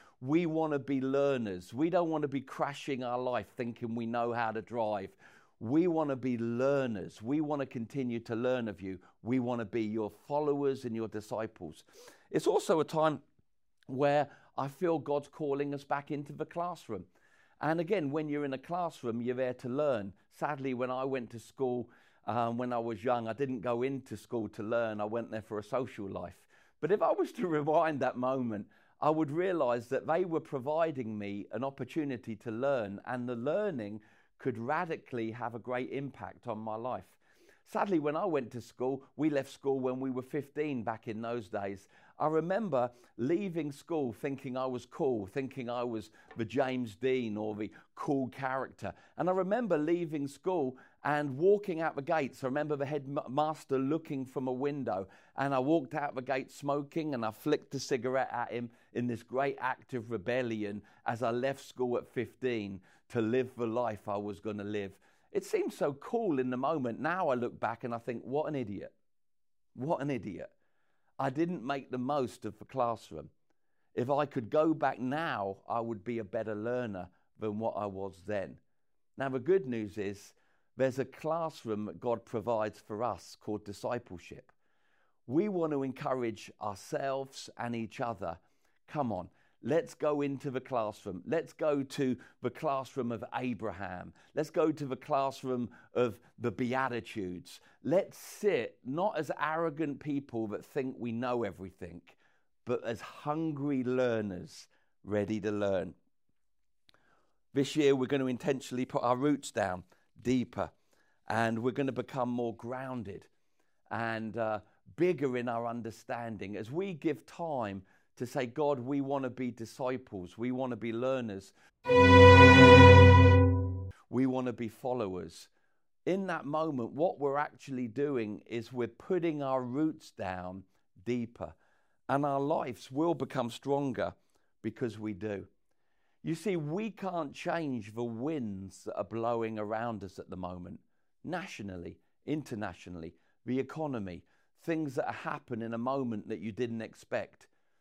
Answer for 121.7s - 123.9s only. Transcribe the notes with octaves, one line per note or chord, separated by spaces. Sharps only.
F#2 C3 B4